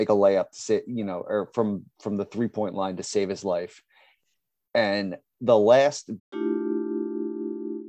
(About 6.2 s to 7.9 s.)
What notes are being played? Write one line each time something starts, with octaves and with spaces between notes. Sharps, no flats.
A3 D4 E4 F4 G4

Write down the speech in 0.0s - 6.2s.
make a layup to sit you know or from from the three point line to save his life. And the last